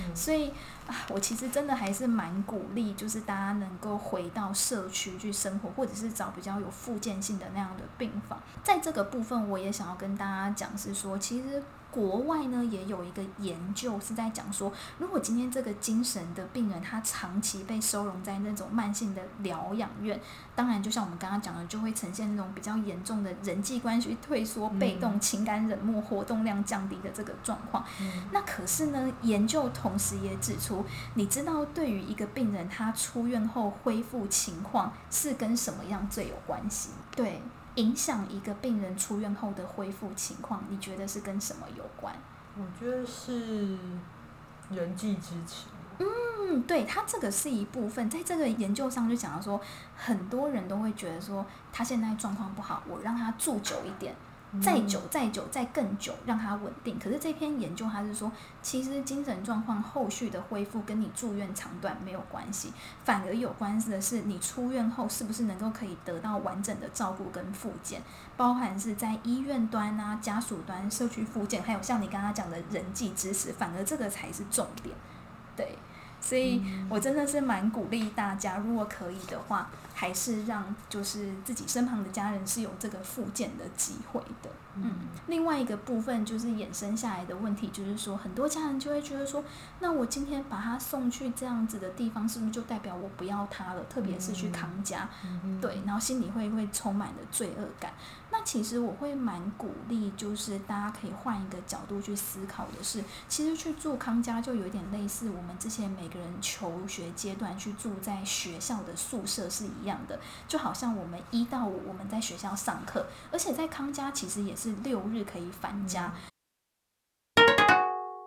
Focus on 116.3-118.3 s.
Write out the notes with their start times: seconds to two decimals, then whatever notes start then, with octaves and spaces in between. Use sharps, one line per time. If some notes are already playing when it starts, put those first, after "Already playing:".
117.37 A#4
117.48 C#5
117.58 G#4
117.68 F#4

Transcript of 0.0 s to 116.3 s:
所以啊，我其实真的还是蛮鼓励，就是大家能够回到社区去生活，或者是找比较有复健性的那样的病房。在这个部分，我也想要跟大家讲，是说其实。国外呢也有一个研究是在讲说，如果今天这个精神的病人他长期被收容在那种慢性的疗养院，当然就像我们刚刚讲的，就会呈现那种比较严重的人际关系退缩、被动、情感冷漠、活动量降低的这个状况。那可是呢，研究同时也指出，你知道对于一个病人他出院后恢复情况是跟什么样最有关系？对。影响一个病人出院后的恢复情况，你觉得是跟什么有关？我觉得是人际支持。嗯，对，他这个是一部分，在这个研究上就讲到说，很多人都会觉得说，他现在状况不好，我让他住久一点。再久再久再更久，让它稳定。可是这篇研究它是说，其实精神状况后续的恢复跟你住院长短没有关系，反而有关系的是你出院后是不是能够可以得到完整的照顾跟复健，包含是在医院端啊、家属端、社区复健，还有像你刚刚讲的人际支持，反而这个才是重点。对，所以我真的是蛮鼓励大家，如果可以的话，还是让就是自己身旁的家人是有这个复健的机会的。嗯，另外一个部分就是衍生下来的问题，就是说很多家人就会觉得说，那我今天把他送去这样子的地方，是不是就代表我不要他了？特别是去康家，对，然后心里会会充满了罪恶感。那其实我会蛮鼓励，就是大家可以换一个角度去思考的是，其实去住康家就有点类似我们之前每个人求学阶段去住在学校的宿舍是一样的，就好像我们一到五我们在学校上课，而且在康家其实也是六日可以返家。